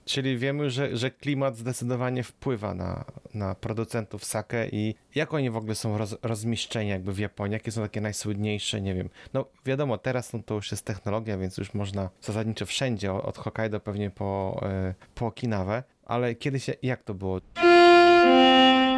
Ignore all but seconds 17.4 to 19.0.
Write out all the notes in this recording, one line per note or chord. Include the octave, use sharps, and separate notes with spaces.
F4
C4